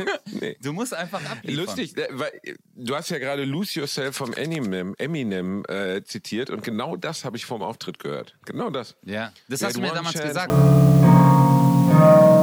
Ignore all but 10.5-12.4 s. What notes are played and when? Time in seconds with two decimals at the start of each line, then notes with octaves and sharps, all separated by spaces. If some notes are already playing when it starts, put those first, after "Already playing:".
Already playing: D2 C#3 F3
11.02 C3 F3 A#3 C#4
11.88 C3 D#3 G3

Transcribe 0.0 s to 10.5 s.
Nee. Du musst einfach abliefern. Lustig, äh, weil du hast ja gerade Lose Yourself vom Eminem, Eminem äh, zitiert und genau das habe ich vom Auftritt gehört. Genau das. Ja, das hast du mir damals chance, gesagt.